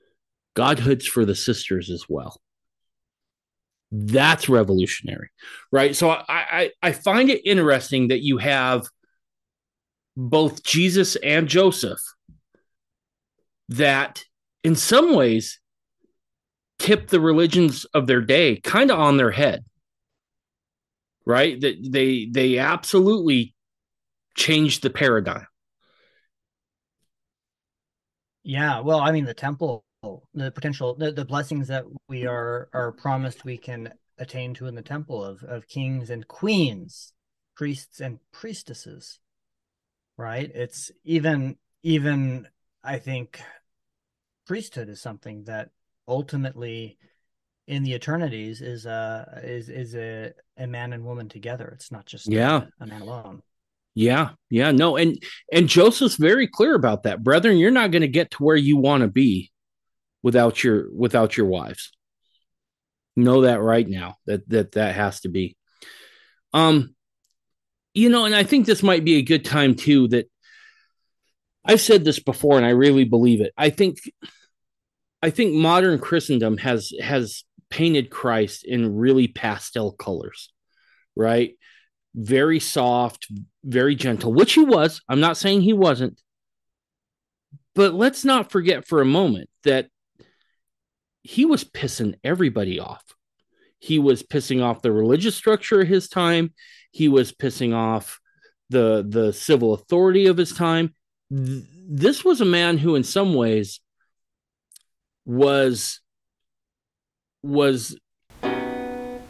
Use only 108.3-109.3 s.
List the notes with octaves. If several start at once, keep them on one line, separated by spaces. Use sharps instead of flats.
B3 C#4 D#4 F#4 G4